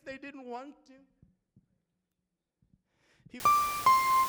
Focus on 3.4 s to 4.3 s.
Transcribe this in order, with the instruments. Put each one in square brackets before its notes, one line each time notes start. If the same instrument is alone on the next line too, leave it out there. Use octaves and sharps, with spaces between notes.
[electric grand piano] D6
C6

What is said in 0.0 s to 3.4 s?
they didn't want to. He